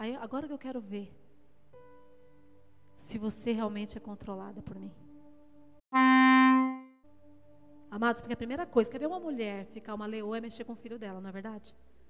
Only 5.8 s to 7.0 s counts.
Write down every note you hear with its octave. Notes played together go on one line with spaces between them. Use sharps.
C4